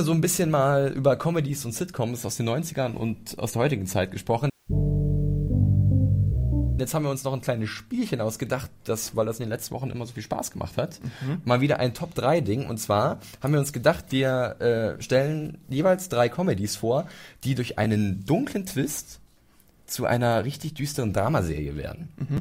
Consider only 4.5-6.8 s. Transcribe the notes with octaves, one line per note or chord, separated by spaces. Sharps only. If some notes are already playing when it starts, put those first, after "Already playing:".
G1 F#2 D3
A1 G2 D3 B3
C4
C2 B2
D4